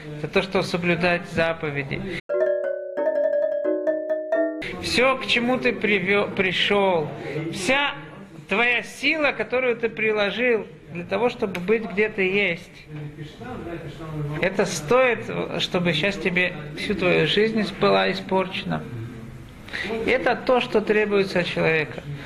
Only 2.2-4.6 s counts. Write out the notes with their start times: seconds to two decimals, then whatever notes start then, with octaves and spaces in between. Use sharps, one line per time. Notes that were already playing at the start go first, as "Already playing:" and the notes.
2.29 F#4 B4 D5
2.40 D#5
2.46 D5
2.64 C#5
2.97 C#4 E4 G4 A#4 C#5 D5
3.06 D#5
3.15 D5
3.24 D#5
3.33 D5
3.42 D#5
3.52 D5
3.64 D#4 F#4 A#4 C#5 D5
3.87 D#5
4.09 D#5
4.32 D#4 G#4 B4 E5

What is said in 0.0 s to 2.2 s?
за то, что соблюдать заповеди,